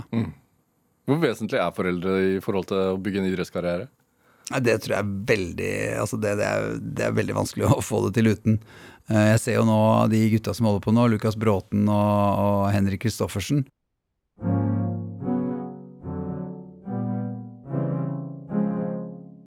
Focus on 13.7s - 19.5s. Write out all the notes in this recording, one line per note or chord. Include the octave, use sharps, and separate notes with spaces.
G#2 F3 A#3 C#4
C#3 F#3 B3
F2 D3 F#3
A#2 G3 B3
C#3 E3 G3 C4
C#3 F3 G#3 C4